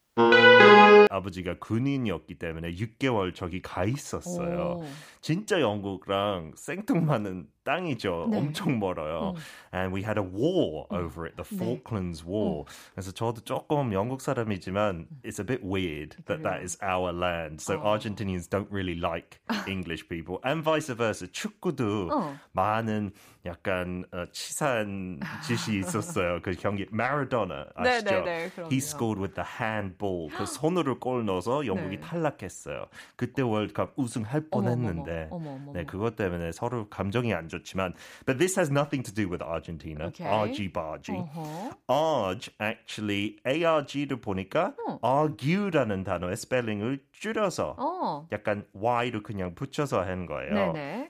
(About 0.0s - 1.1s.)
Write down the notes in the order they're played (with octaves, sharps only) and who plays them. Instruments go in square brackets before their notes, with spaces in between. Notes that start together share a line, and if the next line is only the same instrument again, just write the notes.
[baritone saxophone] A#2
[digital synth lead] B4
[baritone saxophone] G#3 [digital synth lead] G#4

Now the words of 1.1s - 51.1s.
아버지가 군인이었기 때문에 6개월 저기 가 있었어요. 오. 진짜 영국랑 생뚱맞는 땅이죠. 네. 엄청 멀어요. And we had a war 음. over it, the 네. Falklands War. 그래서 저도 조금 영국 사람이지만 it's a bit weird that that is our land. So 어. Argentinians don't really like English people. And vice versa. 축구도 어. 많은 약간 어, 치사한 짓이 있었어요. 그 경기 마라도나 네, 아시죠? 네, 네. He scored with the handball. 그 손으로 골 넣어서 영국이 네. 탈락했어요. 그때 월드컵 우승할 뻔했는데 어머, 어머, 어머. 네, 그것 때문에 서로 감정이 안 좋지만 but this has nothing to do with Argentina. Okay. argy-bargy. 어허. arg actually arg를 보니까 argue라는 단어의 스펠링을 줄여서 어. 약간 y로 그냥 붙여서 한 거예요. 네네.